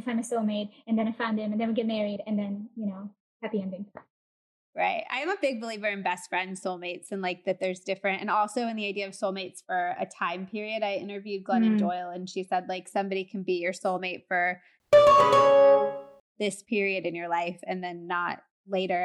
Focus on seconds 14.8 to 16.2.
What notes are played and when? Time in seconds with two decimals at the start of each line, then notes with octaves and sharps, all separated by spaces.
14.93 D5
15.07 C#5
15.18 D3 G#3 C#4 B4
15.33 C#5